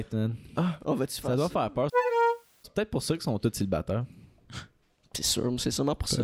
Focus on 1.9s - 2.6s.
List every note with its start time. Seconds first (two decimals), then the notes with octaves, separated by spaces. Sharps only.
1.94 B4
1.99 A5
2.04 B4
2.09 A#4